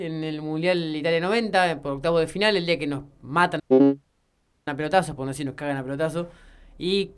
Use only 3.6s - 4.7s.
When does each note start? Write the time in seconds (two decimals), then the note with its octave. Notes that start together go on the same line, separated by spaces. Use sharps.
3.71 C3
3.79 C#3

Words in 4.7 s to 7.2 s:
a pelotazos, por no decir nos cagan a pelotazos. Y